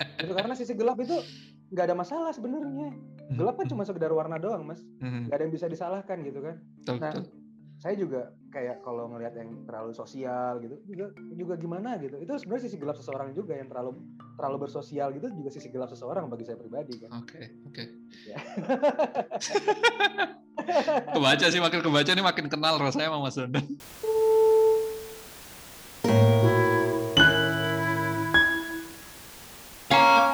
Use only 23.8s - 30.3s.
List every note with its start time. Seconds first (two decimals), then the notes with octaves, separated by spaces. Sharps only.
24.04 A4
26.04 A2 A#3 A#4
26.42 A#2 E4 F#4
27.17 D#3 C#4 E4 F#6 F#7
28.34 G#6
29.91 C#4 F5 A#5